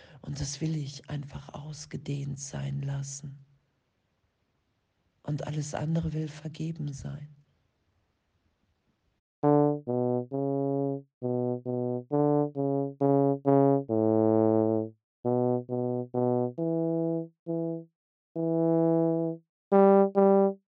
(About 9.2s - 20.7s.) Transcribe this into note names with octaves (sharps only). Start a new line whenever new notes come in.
D3
B2
C#3
B2
B2
D3
C#3
C#3
C#3
A2
B2
B2
B2
E3
E3
E3
G3
G3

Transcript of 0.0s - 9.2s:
und das will ich einfach ausgedehnt sein lassen. Und alles andere will vergeben sein.